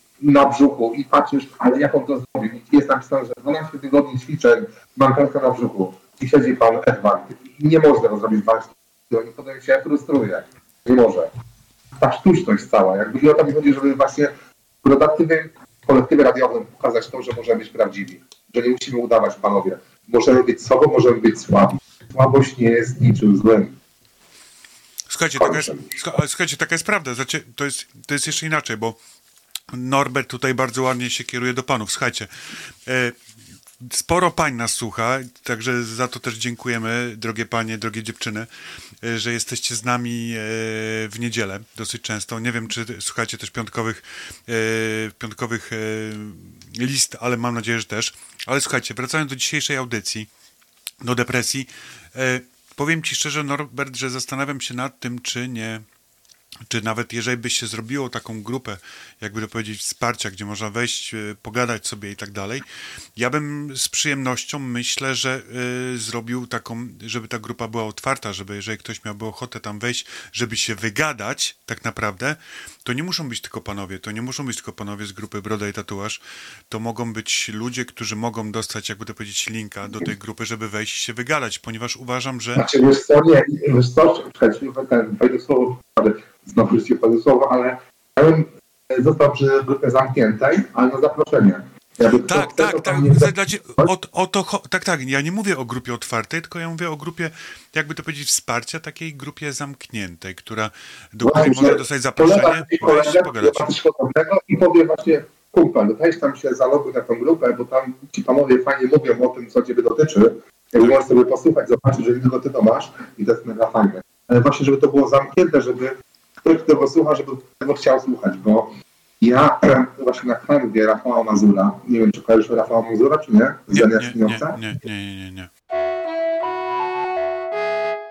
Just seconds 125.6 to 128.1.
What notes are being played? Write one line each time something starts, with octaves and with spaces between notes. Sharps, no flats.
F#4 E5
E4
F#4 B5
A5
A5
F#5
E5
G#4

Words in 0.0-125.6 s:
na brzuchu i patrzysz, ale jak on to zrobił. I jest napisane, że 12 tygodni ćwiczeń, mam pętkę na brzuchu i siedzi pan Edward i nie może tego zrobić 12 tygodni, potem się frustruje. Może. Ta sztuczność cała, jakby i o to mi chodzi, żeby właśnie w redaktywnym kolektywie radiowym pokazać to, że możemy być prawdziwi, że nie musimy udawać, panowie. Możemy być sobą, możemy być słabi. Słabość nie jest niczym złym. Słuchajcie, taka jest, słuchajcie, taka jest prawda. Znaczy, to, jest, to jest jeszcze inaczej, bo Norbert tutaj bardzo ładnie się kieruje do panów. Słuchajcie, e, sporo pań nas słucha, także za to też dziękujemy, drogie panie, drogie dziewczyny, e, że jesteście z nami e, w niedzielę dosyć często. Nie wiem, czy słuchacie też piątkowych, piątkowych list, ale mam nadzieję, że też. Ale słuchajcie, wracając do dzisiejszej audycji, do depresji, powiem ci szczerze, Norbert, że zastanawiam się nad tym, czy nie czy nawet jeżeli by się zrobiło taką grupę, jakby to powiedzieć, wsparcia, gdzie można wejść, y, pogadać sobie i tak dalej, ja bym z przyjemnością myślę, że y, zrobił taką, żeby ta grupa była otwarta, żeby jeżeli ktoś miałby ochotę tam wejść, żeby się wygadać tak naprawdę, to nie muszą być tylko panowie, to nie muszą być tylko panowie z grupy Broda i Tatuaż, to mogą być ludzie, którzy mogą dostać, jakby to powiedzieć, linka do tej grupy, żeby wejść i się wygadać, ponieważ uważam, że... Znaczy, wiesz co, nie, wiesz co, słowo, ci powiem słowo, ale ja bym został przy grupie zamkniętej, ale na zaproszenie. Jakby Tak, tak, to tak. tam nie- O, o to, tak, tak. Ja nie mówię o grupie otwartej, tylko ja mówię o grupie, jakby to powiedzieć, wsparcia, takiej grupie zamkniętej, która, do której można dostać Kolega, zaproszenie, i kolega, pogadać. i powie właśnie, kumpel, weź tam się zaloguj na tą grupę, bo tam ci panowie fajnie mówią o tym, co ciebie dotyczy. Jakby możesz sobie posłuchać, zobaczyć, że tylko ty to masz i to jest mega fajne. Ale właśnie, żeby to było zamknięte, żeby ktoś, kto go słucha, żeby tego chciał słuchać, bo ja właśnie na kanwie Rafała Mazura, nie wiem, czy kojarzysz Rafała Mazura, czy nie? Z Nie, nie, nie, nie, nie, nie.